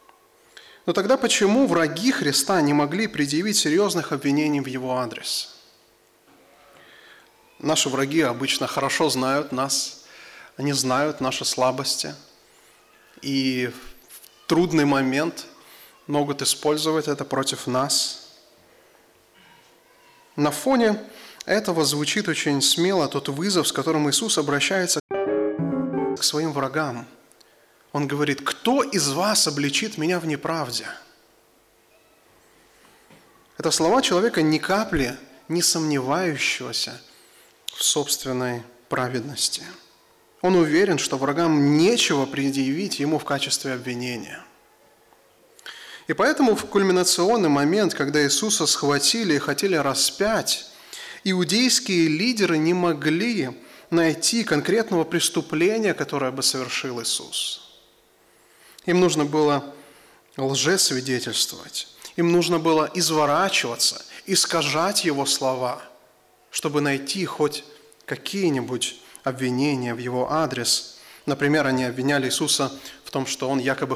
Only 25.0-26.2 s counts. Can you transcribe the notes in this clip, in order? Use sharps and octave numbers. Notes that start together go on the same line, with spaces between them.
G4 D5
D#4 G#4 C#5
E3 C#4
C4
C#4 G4 A4